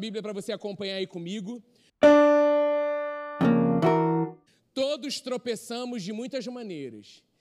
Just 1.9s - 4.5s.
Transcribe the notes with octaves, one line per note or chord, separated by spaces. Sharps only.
D4 D5
F2 C#3 A#3
E3 F#4 A#4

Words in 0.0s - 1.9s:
Bíblia para você acompanhar aí comigo.